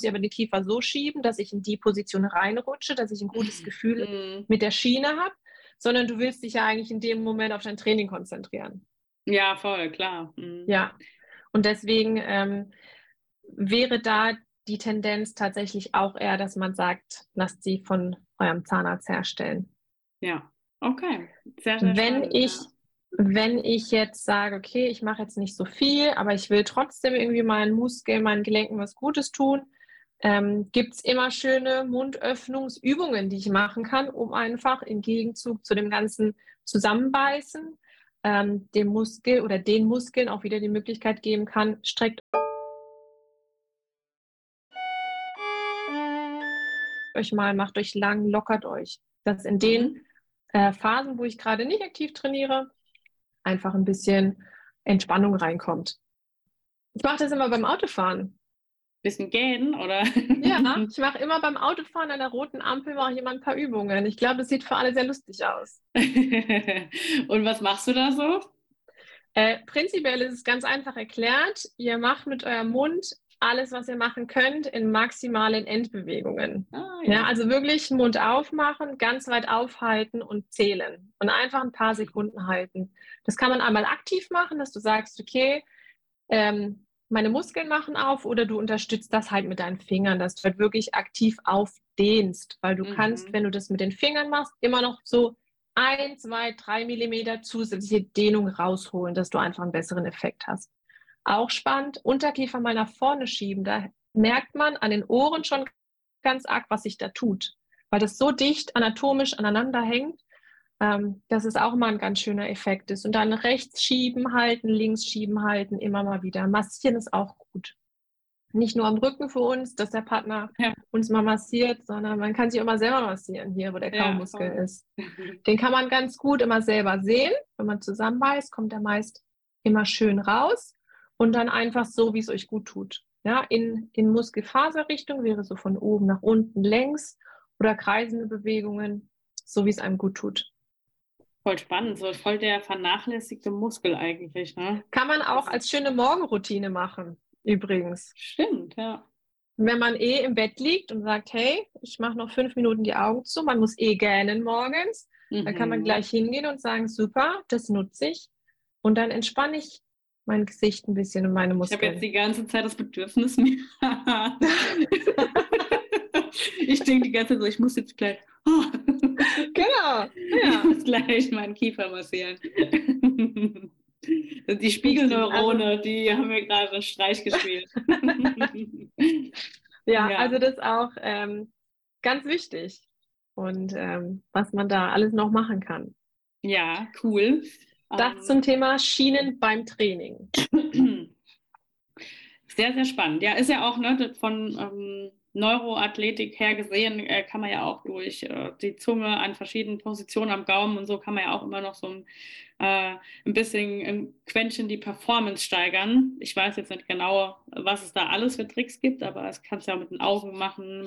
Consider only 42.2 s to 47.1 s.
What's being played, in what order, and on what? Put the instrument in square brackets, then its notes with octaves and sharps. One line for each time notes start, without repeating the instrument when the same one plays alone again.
[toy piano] A4 D5 A5
[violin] F#5
G#4 D6
D4
A6